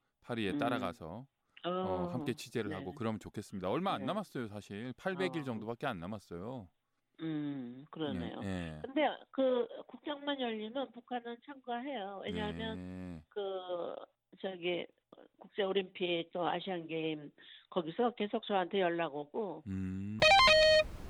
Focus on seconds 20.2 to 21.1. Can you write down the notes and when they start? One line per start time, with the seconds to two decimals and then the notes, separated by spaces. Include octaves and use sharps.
20.22 D#5
20.31 G5
20.39 C6
20.47 D#5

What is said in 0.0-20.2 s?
파리에 음. 따라가서 어, 어, 함께 취재를 네. 하고 그러면 좋겠습니다. 얼마 안 네. 남았어요, 사실. 800일 어. 정도밖에 안 남았어요. 음, 그러네요. 예, 예. 근데 그 국경만 열리면 북한은 참가해요. 왜냐하면 예. 그 저기 국제올림픽 또 아시안 게임 거기서 계속 저한테 연락 오고 음.